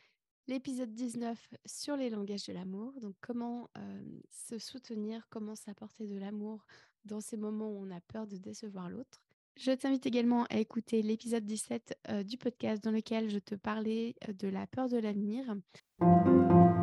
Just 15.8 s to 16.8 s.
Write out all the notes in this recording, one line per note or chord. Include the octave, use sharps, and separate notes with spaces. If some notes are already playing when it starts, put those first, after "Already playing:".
G2 F3
C4 F4
A2 F3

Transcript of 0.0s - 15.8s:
l'épisode 19 sur les langages de l'amour, donc comment se soutenir, comment s'apporter de l'amour dans ces moments où on a peur de décevoir l'autre, je t'invite également à écouter l'épisode 17 euh, du podcast dans lequel je te parlais euh, de la peur de l'avenir.